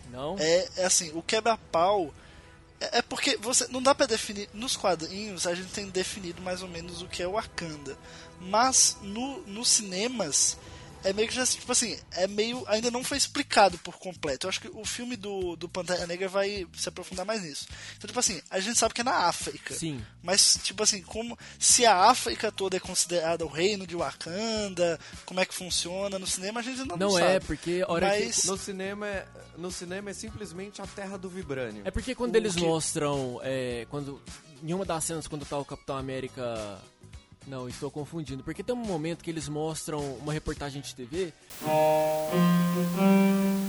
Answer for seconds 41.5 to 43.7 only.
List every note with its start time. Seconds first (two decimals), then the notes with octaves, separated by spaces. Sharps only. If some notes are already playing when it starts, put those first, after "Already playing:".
41.63 D#3
42.29 F3
42.95 G3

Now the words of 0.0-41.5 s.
Não? É, é assim, o quebra-pau. É, é porque você não dá para definir. Nos quadrinhos a gente tem definido mais ou menos o que é o Wakanda. Mas no, nos cinemas é meio que já, tipo assim, é meio. Ainda não foi explicado por completo. Eu acho que o filme do, do Pantera Negra vai se aprofundar mais nisso. Então, tipo assim, a gente sabe que é na África. Sim. Mas, tipo assim, como. Se a África toda é considerada o reino de Wakanda, como é que funciona no cinema, a gente ainda não, não sabe. Não é, porque hora Mas que... no cinema é, no cinema é simplesmente a terra do vibrânio. É porque quando o eles que... mostram. É, quando. Em uma das cenas, quando tá o Capitão América não, estou confundindo. Porque tem um momento que eles mostram uma reportagem de TV